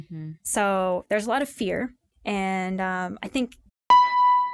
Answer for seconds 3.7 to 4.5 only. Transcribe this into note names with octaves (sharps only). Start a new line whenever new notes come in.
B5